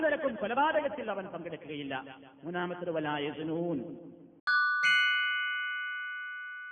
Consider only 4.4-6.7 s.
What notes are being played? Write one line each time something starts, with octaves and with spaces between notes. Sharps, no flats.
D6 F#6 G#6
F#6 C7 C#7 D#7 F#7